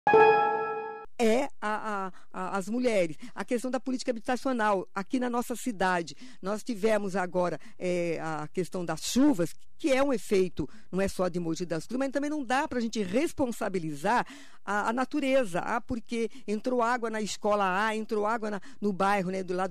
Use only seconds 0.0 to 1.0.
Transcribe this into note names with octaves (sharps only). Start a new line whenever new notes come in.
G#5
A4
G#5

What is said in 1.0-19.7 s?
é a, a, a, as mulheres. A questão da política habitacional. Aqui na nossa cidade, nós tivemos agora é, a questão das chuvas, que é um efeito, não é só de Mogi das Cruzes, mas também não dá para a gente responsabilizar a, natureza. Ah, porque entrou água na escola A, entrou água na, no bairro né, do lado